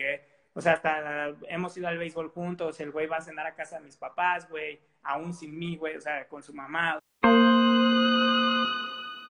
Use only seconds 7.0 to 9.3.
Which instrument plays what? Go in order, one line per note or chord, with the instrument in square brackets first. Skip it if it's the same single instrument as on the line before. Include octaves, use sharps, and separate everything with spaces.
[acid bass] A#3 [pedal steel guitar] C5 [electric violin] D#6 F#6